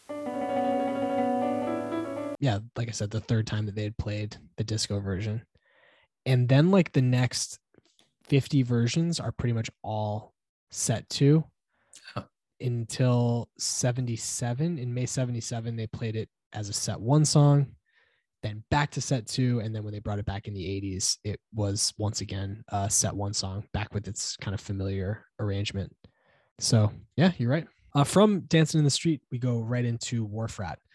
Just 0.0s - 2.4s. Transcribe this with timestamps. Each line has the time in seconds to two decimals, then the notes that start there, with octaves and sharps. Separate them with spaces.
0.09 D4
0.26 B3
0.34 C#4
0.41 B3
0.49 C#4
0.56 B3
0.64 C#4
0.72 B3
0.80 C#4
0.88 B3
0.95 C#4
1.02 B3
1.10 C#4
1.18 B3
1.42 D4
1.62 D4
1.67 E4
1.92 E4
2.04 C#4
2.16 D4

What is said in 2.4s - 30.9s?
yeah, like I said, the third time that they had played the disco version. And then like the next 50 versions are pretty much all set two. Until 77. In May 77, they played it as a set one song, then back to set two. And then when they brought it back in the 80s, it was once again a set one song, back with its kind of familiar arrangement. So, yeah, you're right. Uh, from Dancing in the Street, we go right into Wharf Rat.